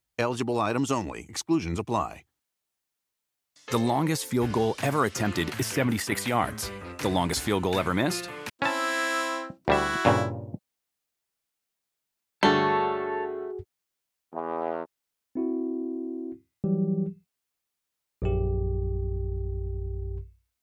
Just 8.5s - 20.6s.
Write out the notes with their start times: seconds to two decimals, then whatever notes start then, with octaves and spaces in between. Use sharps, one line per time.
8.62 C4 C#4 E4 A5
9.68 D2 G3 E4 F#4 E5
10.05 G2 A#2 C#3
12.43 G2 D3 A3 F#4 G#4 A4 C#5 A5
14.33 E2
15.35 C4 E4 F#4
16.64 E3 F#3 G3 G4
18.22 A#1 F#2 G4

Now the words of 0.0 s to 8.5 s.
Eligible items only, exclusions apply. The longest field goal ever attempted is 76 yards. The longest field goal ever missed?